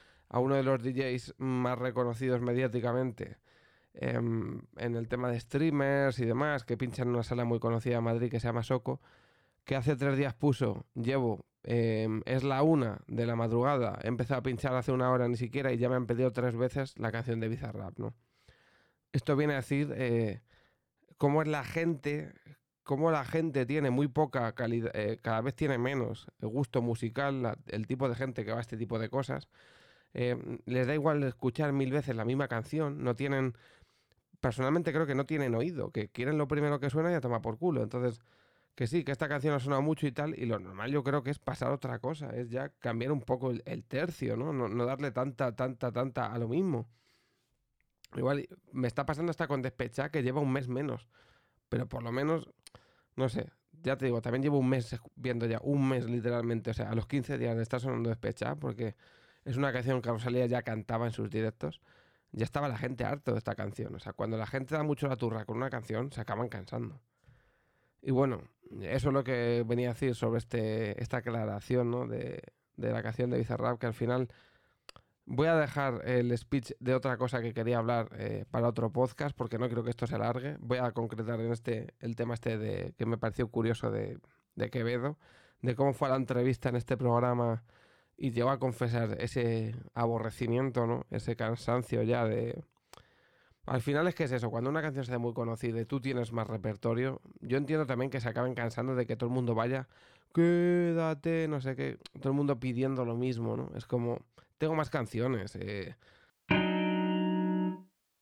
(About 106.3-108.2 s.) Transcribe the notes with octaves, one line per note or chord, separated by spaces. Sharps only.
F#3 D4 D#4 G5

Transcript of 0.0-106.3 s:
a uno de los DJs más reconocidos mediáticamente em, en el tema de streamers y demás, que pinchan en una sala muy conocida en Madrid que se llama Soco, que hace tres días puso, llevo, em, es la una de la madrugada, he empezado a pinchar hace una hora ni siquiera y ya me han pedido tres veces la canción de Bizarrap, ¿no? Esto viene a decir eh, cómo es la gente, cómo la gente tiene muy poca calidad, eh, cada vez tiene menos gusto musical, el tipo de gente que va a este tipo de cosas. Eh, les da igual escuchar mil veces la misma canción, no tienen, personalmente creo que no tienen oído, que quieren lo primero que suena y a tomar por culo. Entonces, que sí, que esta canción ha sonado mucho y tal, y lo normal yo creo que es pasar otra cosa, es ya cambiar un poco el, tercio, ¿no? ¿no? ¿no? darle tanta, tanta, tanta a lo mismo. Igual me está pasando hasta con Despecha, que lleva un mes menos, pero por lo menos, no sé, ya te digo, también llevo un mes viendo ya, un mes literalmente, o sea, a los 15 días de estar sonando Despecha, porque es una canción que Rosalía ya cantaba en sus directos, ya estaba la gente harto de esta canción, o sea, cuando la gente da mucho la turra con una canción, se acaban cansando. Y bueno, eso es lo que venía a decir sobre este, esta aclaración ¿no? de, de, la canción de Bizarrap, que al final voy a dejar el speech de otra cosa que quería hablar eh, para otro podcast, porque no creo que esto se alargue. Voy a concretar en este el tema este de que me pareció curioso de, de Quevedo, de cómo fue la entrevista en este programa y llegó a confesar ese aborrecimiento, ¿no? Ese cansancio ya de, al final es que es eso, cuando una canción se hace muy conocida y tú tienes más repertorio, yo entiendo también que se acaben cansando de que todo el mundo vaya, quédate, no sé qué, todo el mundo pidiendo lo mismo, ¿no? Es como, tengo más canciones. Eh,